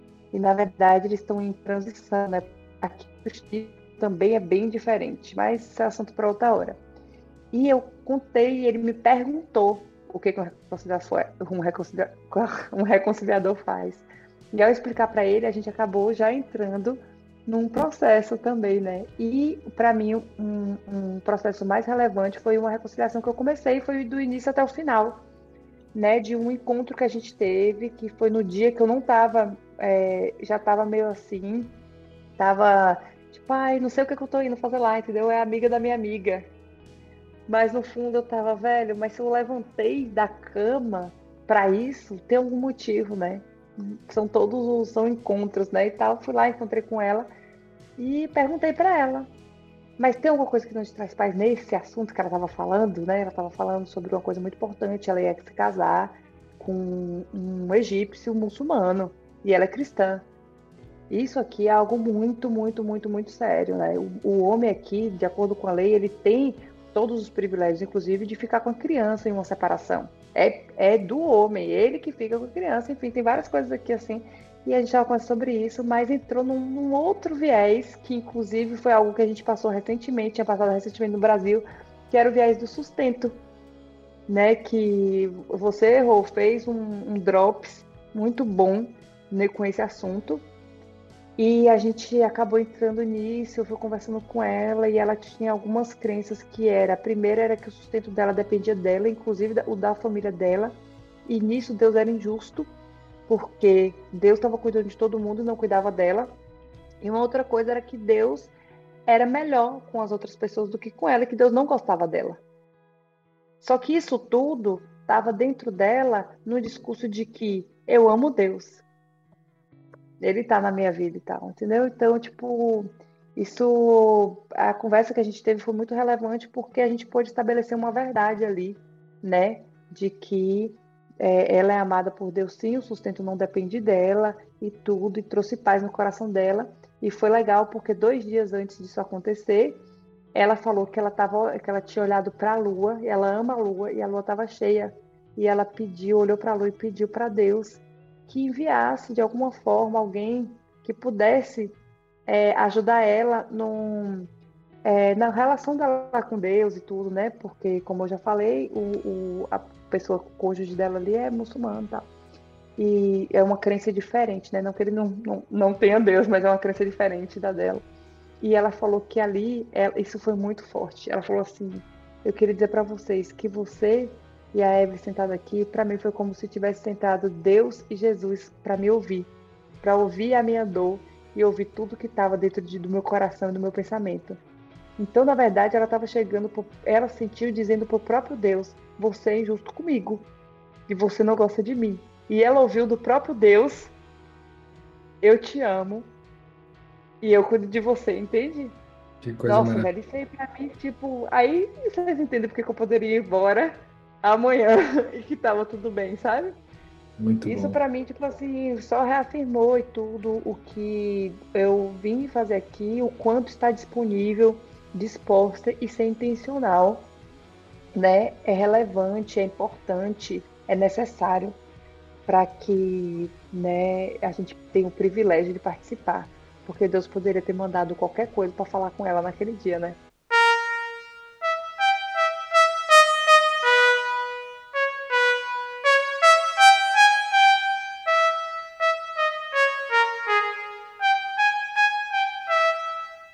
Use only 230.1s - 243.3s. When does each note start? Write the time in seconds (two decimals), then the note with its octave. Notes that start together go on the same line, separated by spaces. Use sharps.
230.32 A#4
231.43 E5
231.80 G5
232.16 E5
232.54 E5
232.90 D#5
233.27 D#5
233.64 B4
234.74 C#5
235.12 B4
235.85 C#5
236.22 E5
236.59 G5
236.96 G#5
237.33 G5
238.07 E5
238.80 E5
239.17 D#5
239.54 C#5
239.92 A#4
240.28 G#4
241.02 G5
241.38 G#5
241.76 G#5
242.12 G5
242.49 E5